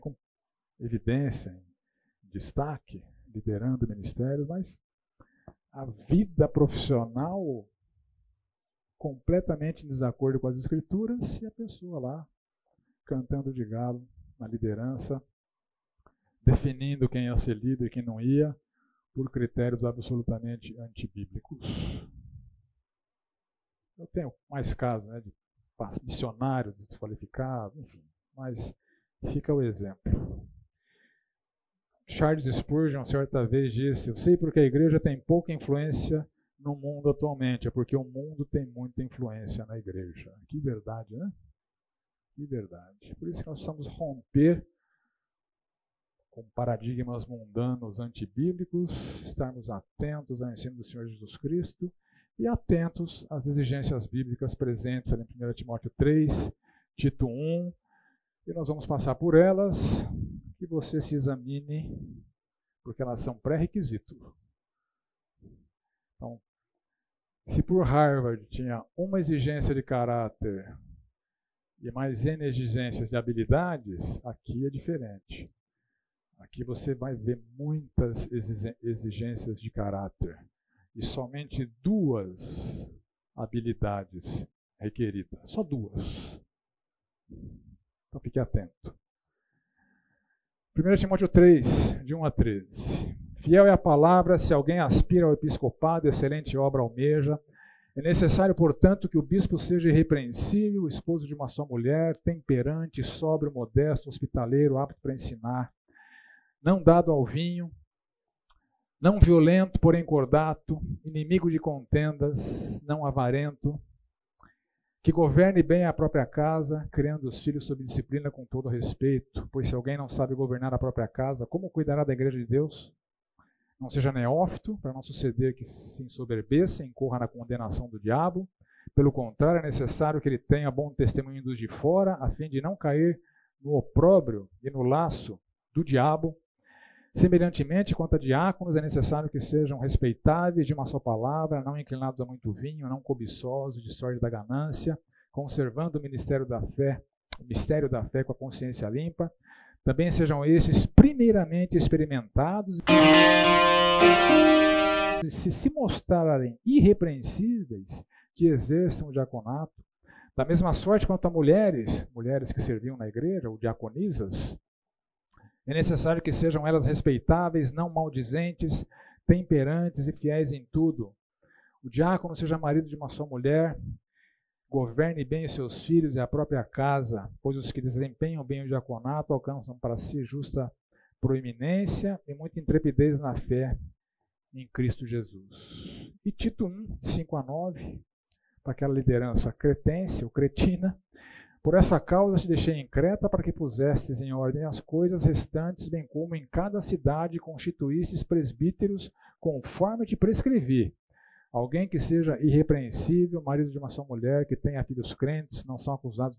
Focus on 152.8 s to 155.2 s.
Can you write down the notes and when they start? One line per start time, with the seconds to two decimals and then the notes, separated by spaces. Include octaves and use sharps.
152.89 F3 D#4
153.01 D#3
153.13 F3
153.44 F3
154.00 G3 F4
154.29 D#4